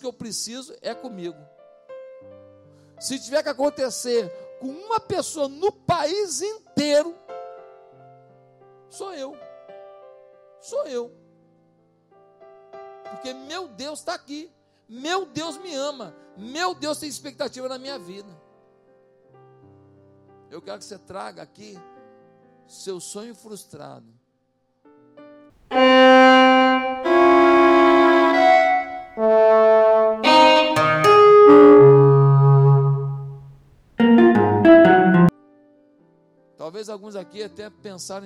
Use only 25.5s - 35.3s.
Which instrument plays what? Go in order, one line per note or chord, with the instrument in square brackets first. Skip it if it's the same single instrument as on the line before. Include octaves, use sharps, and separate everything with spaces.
[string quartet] C4
[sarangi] C#4 [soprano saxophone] E4 [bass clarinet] F4
[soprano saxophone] E5 [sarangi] F#5
[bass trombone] A3
[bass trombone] C4 [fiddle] D#4
[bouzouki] D#3
G#4
[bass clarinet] D4
C#3
[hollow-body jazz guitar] A#3
F4
G#2
E4
F#3
F3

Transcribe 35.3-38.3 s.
Talvez alguns aqui até pensaram